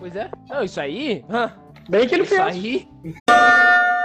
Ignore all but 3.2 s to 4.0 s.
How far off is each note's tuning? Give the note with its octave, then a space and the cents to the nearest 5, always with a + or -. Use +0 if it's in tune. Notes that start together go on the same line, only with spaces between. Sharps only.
D5 +35 F5 +45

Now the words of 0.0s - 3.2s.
Pois é. Não, isso aí. Bem que ele isso fez. aí.